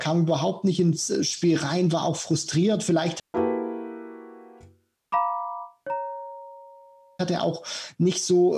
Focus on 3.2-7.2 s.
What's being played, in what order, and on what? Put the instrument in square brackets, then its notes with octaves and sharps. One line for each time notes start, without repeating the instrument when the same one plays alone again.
[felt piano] A#3 E4 F#4 G4 A4 B4
[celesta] F5 A#5 B5 D6
C#5 A#5